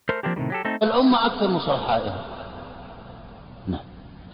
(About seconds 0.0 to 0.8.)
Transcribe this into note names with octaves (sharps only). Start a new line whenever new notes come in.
A3 A#4 C5
F3 G#3 A#3 C4 D4 G4
A2 C3 D#3 G3
F#3 G4 A4
A3 C4 D#4 A4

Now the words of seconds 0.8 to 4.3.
الأمة أكثر من صلحائها نعم.